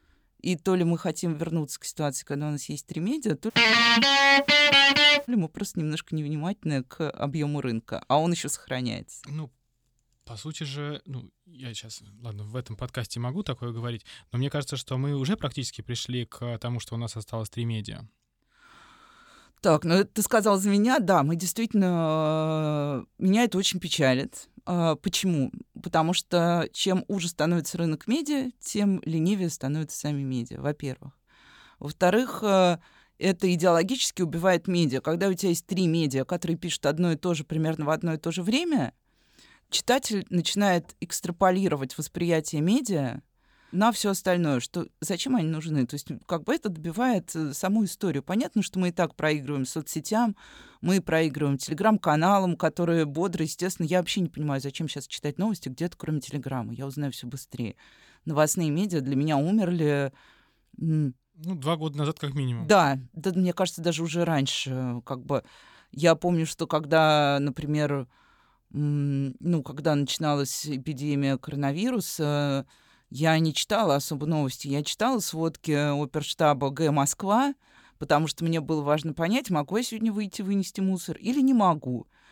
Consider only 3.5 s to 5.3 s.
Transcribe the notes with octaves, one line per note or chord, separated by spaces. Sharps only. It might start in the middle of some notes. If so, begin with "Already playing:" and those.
A#3
A3
A#3
C#4
D4
C#4
D4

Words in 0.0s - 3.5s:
И то ли мы хотим вернуться к ситуации, когда у нас есть три медиа, то